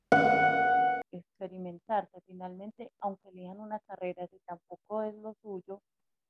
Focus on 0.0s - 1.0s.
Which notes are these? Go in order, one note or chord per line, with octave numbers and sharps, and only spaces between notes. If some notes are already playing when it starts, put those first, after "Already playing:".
F#5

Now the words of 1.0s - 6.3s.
experimentarse. Finalmente, aunque elijan una carrera, si tampoco es lo suyo,